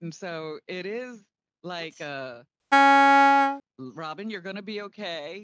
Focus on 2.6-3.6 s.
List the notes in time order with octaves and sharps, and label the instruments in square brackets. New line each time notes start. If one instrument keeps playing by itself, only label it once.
[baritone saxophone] C#4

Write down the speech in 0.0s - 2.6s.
And so it is like, uh,